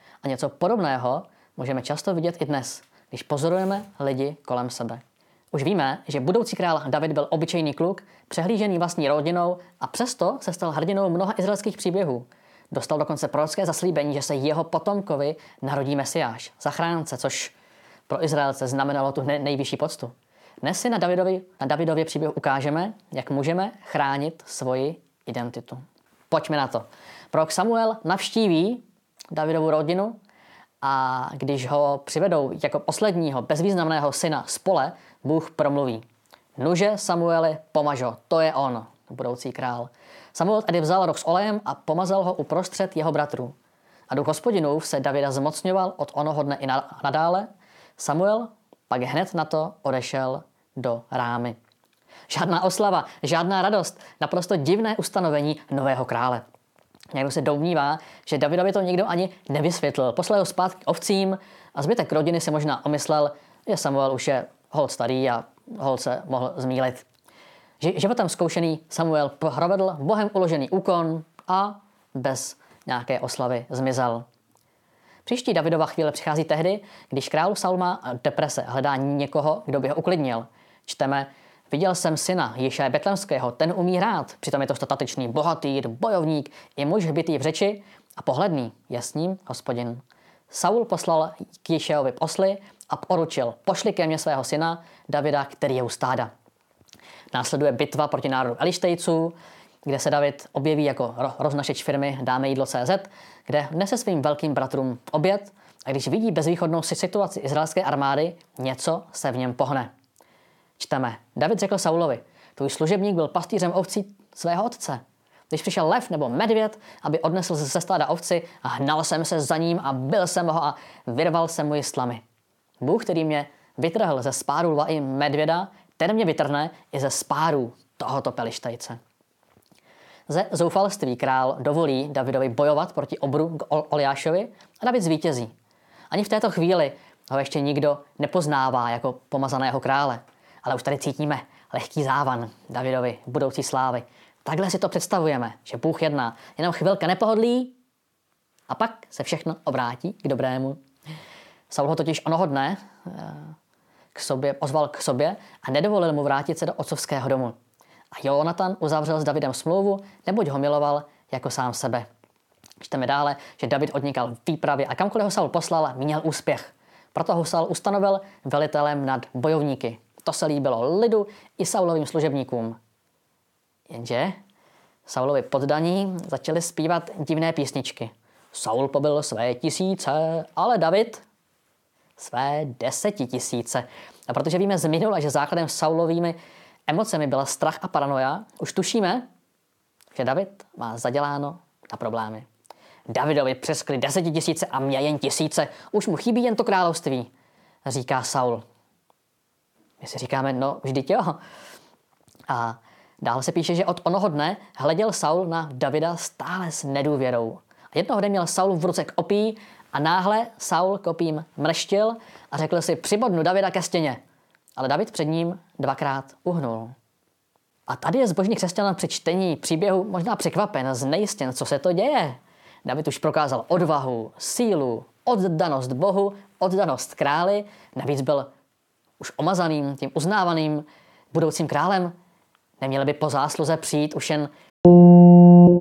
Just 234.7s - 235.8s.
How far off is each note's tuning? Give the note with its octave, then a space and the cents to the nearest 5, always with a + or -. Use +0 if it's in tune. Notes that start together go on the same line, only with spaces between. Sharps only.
F3 +5